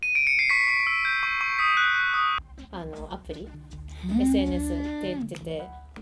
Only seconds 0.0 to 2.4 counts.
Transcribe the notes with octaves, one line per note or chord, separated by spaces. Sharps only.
D#7
D7
C#7
C7
C#6 B6
C#6
E6
G6
C#6
C#6
D#6 B6
F#6
F#6
D#6